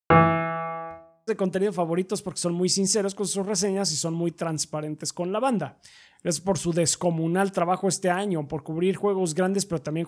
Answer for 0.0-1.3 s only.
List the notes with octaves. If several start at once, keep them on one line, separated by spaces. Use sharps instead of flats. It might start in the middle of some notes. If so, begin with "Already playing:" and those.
E3